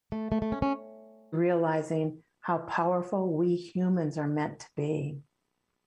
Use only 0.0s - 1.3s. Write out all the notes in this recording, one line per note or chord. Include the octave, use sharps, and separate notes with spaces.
A3
A3
A3
C#4
C#4